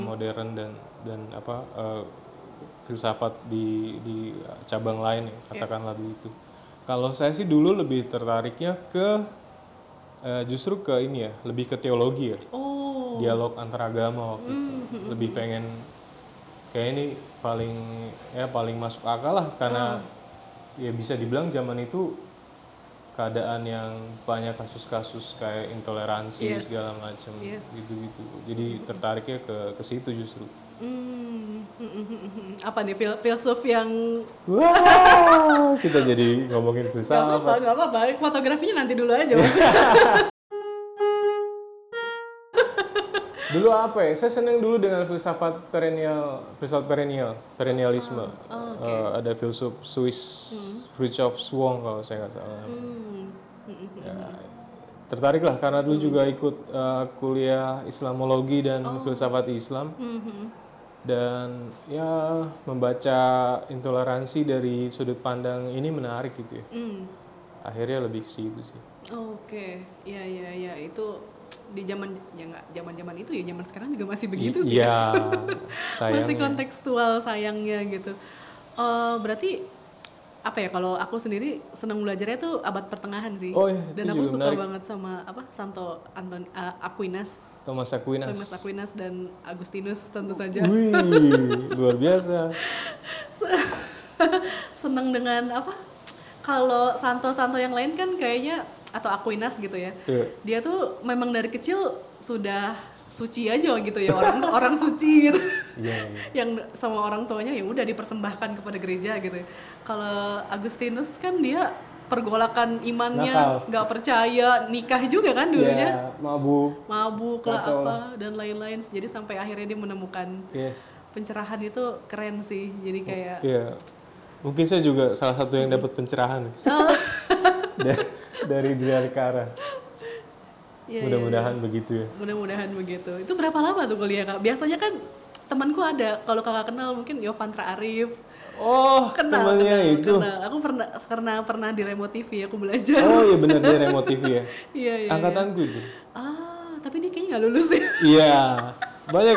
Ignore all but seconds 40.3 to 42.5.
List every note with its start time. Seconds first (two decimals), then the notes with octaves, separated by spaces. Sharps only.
40.51 G#4
40.98 G#4
41.93 A#4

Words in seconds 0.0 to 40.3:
modern dan dan apa eh, filsafat di di cabang lain ya katakanlah begitu kalau saya sih dulu lebih tertariknya ke eh, justru ke ini ya lebih ke teologi ya. Oh, dialog antar agama waktu itu. Lebih pengen kayak ini paling ya paling masuk akal lah. Karena ya bisa dibilang zaman itu keadaan yang banyak kasus-kasus kayak intoleransi Yes. segala macam Yes. gitu-gitu. Jadi tertariknya ke ke situ justru hmm, hmm, hmm, hmm, hmm. Apa nih fil filsuf yang wah kita jadi ngomongin filsafat apa-apa, nggak apa-apa. Fotografinya nanti dulu aja.